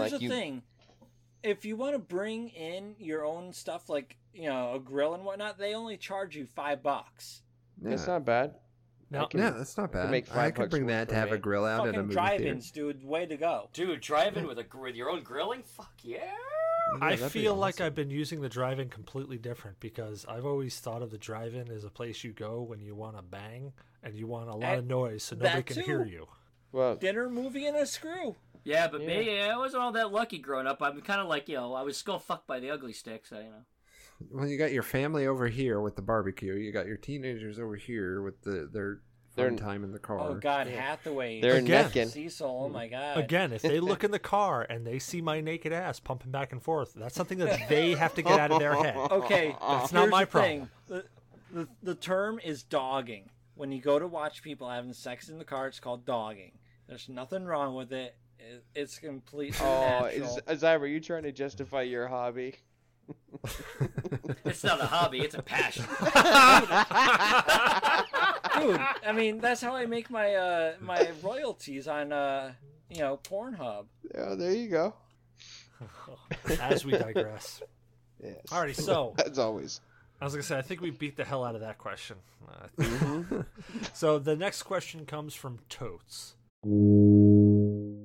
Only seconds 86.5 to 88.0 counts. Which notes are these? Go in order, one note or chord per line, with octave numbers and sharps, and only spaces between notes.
G#2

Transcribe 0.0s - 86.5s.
Here's like the you. thing: if you want to bring in your own stuff, like you know a grill and whatnot, they only charge you five bucks. It's yeah. not bad. No, I can- yeah, that's not bad. make I could bring that to have me. a grill out at a Fucking movie theater. drive-ins, dude, way to go. Dude, driving with a with your own grilling? Fuck yeah! I that'd be feel like. I've been using the drive-in completely different because I've always thought of the drive-in as a place you go when you want to bang and you want a lot of noise so nobody can too. hear you. Well, Dinner, movie, and a screw. Yeah, but me, I wasn't all that lucky growing up. I'm kind of like, you know, I was still fucked by the ugly sticks. So, you know. Well, you got your family over here with the barbecue. You got your teenagers over here with the their fun They're- time in the car. Oh God, Hathaway. They're Again. necking. Cecil. Oh my God. Again, if they look in the car and they see my naked ass pumping back and forth, that's something that they have to get out of their head. Okay, That's not here's my the thing. The, the the term is dogging. When you go to watch people having sex in the car, it's called dogging. There's nothing wrong with it. It- It's completely Oh, natural. is Zyra, are you trying to justify your hobby? It's not a hobby; it's a passion. Dude, I mean that's how I make my uh my royalties on uh you know Pornhub. Oh, there you go. As we digress. Yes. Alrighty, so As always. I was gonna say I think we beat the hell out of that question. Uh, so the next question comes from Totes,